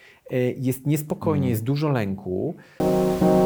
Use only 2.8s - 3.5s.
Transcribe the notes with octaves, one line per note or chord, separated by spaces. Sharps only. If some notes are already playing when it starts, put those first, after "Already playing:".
Already playing: D#3 F#3 C4 D#4
D#3 F#3 C4 D#4